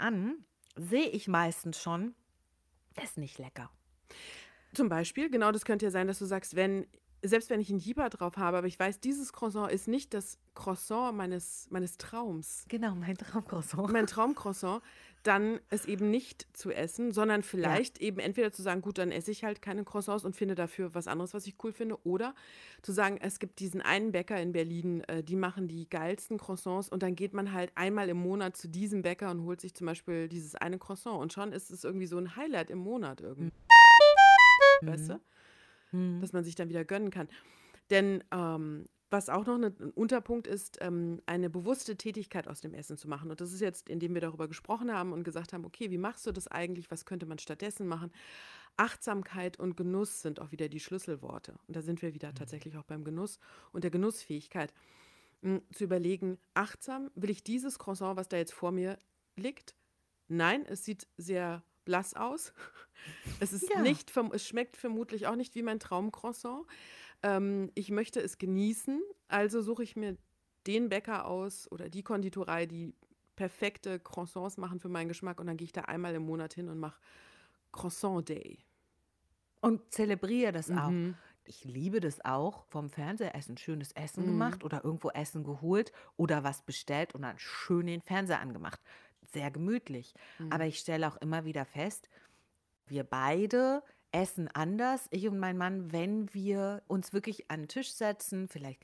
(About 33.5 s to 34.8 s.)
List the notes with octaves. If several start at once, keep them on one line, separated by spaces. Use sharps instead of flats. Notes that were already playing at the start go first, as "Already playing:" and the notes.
A#5
D5
G5
B5
C#5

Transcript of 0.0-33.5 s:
an, sehe ich meistens schon, das ist nicht lecker. Zum Beispiel, genau das könnte ja sein, dass du sagst, wenn, selbst wenn ich einen Jeeper drauf habe, aber ich weiß, dieses Croissant ist nicht das Croissant meines, meines Traums. Genau, mein Traumcroissant. Mein Traumcroissant, dann es eben nicht zu essen, sondern vielleicht ja. eben entweder zu sagen, gut, dann esse ich halt keine Croissants und finde dafür was anderes, was ich cool finde, oder zu sagen, es gibt diesen einen Bäcker in Berlin, äh, die machen die geilsten Croissants und dann geht man halt einmal im Monat zu diesem Bäcker und holt sich zum Beispiel dieses eine Croissant und schon ist es irgendwie so ein Highlight im Monat irgendwie,